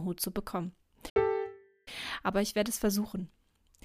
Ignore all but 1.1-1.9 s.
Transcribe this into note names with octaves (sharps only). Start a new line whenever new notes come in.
G4 A4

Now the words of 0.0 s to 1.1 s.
Hut zu bekommen.